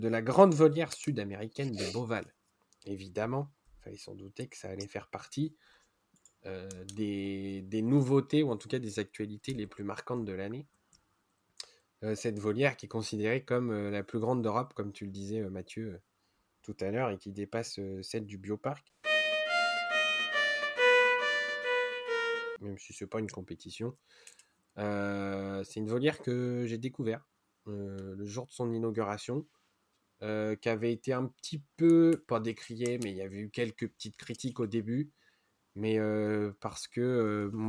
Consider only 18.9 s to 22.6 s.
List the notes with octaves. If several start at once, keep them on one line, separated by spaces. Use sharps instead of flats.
D#5
F5
D#5
D5
B4
D5
B4
A#4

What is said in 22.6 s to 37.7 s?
même si ce n'est pas une compétition. Euh, c'est une volière que j'ai découvert euh, le jour de son inauguration, euh, qui avait été un petit peu, pas décriée, mais il y avait eu quelques petites critiques au début. Mais parce que